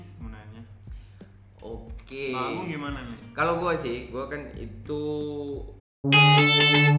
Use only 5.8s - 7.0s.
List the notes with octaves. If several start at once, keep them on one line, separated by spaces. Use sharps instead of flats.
C#3
D3 G#4
A4
A4
A4